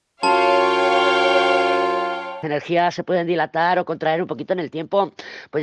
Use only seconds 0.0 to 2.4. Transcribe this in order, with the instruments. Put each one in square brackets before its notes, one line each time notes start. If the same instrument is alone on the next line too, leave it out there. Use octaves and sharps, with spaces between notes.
[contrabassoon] F#2 [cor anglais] F4 [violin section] C#5 F5 G5 [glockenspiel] A5